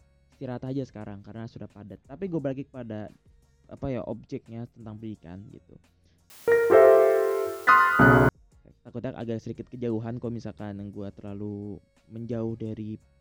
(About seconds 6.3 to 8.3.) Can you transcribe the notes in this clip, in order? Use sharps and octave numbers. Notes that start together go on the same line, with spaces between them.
A#4 A#6
F4 G4 A4 C5 E5
C6 D#6 F6 F#6 A6 B6
B1 C#3 D#6 F#6